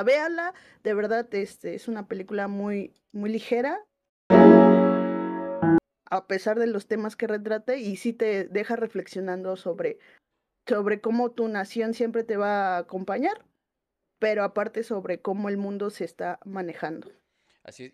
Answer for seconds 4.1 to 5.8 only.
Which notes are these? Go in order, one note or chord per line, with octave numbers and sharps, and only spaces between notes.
F#3 A#3 C#4 E4 G#4
E3